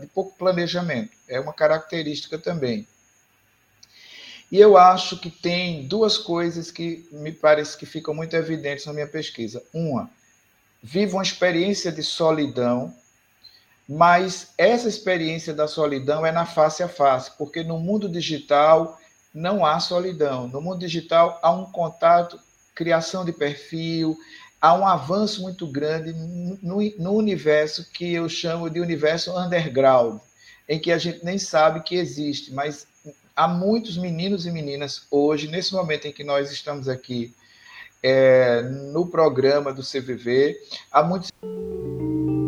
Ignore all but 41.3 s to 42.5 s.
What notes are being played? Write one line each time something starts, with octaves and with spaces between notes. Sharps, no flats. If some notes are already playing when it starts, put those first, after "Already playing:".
F#3 A4
D2 G4
F#4
C3 D4
D2 D#4
C3
G4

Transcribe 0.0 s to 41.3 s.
de pouco planejamento, é uma característica também. E eu acho que tem duas coisas que me parece que ficam muito evidentes na minha pesquisa. Uma, vivo uma experiência de solidão, mas essa experiência da solidão é na face a face, porque no mundo digital não há solidão. No mundo digital há um contato, criação de perfil, há um avanço muito grande no, no universo que eu chamo de universo underground, em que a gente nem sabe que existe, mas há muitos meninos e meninas hoje, nesse momento em que nós estamos aqui é, no programa do CVV, há muitos